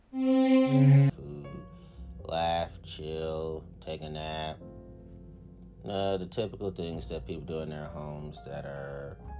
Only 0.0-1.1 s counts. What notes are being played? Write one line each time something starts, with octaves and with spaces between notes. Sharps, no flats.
C4
C#3